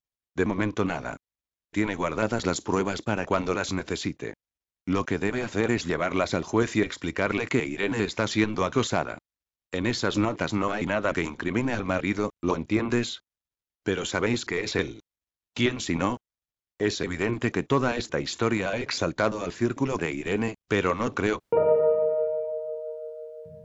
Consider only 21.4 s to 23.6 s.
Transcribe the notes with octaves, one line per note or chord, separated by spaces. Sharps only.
A#4 D#5